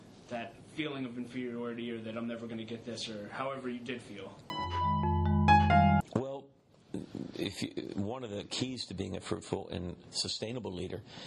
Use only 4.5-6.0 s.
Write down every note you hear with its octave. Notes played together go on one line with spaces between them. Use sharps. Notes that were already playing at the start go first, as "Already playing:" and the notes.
Already playing: B5
F2
D#3 G#3
F2
D#3 G#3
F2 G#5
D#3 G3 F5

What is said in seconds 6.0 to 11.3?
Well, if you, one of the keys to being a fruitful and sustainable leader